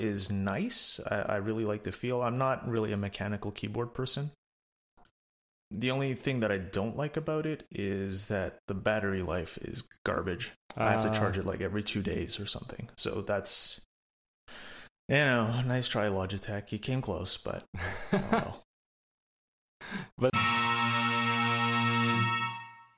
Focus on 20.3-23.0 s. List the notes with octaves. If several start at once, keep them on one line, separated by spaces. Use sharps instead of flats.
A#2 A#5 C#6 E6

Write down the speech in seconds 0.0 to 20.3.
is nice. I, I really like the feel. I'm not really a mechanical keyboard person. The only thing that I don't like about it is that the battery life is garbage. I have to Uh, charge it like every two days or something. So that's, you know, nice try, Logitech. You came close, but oh. But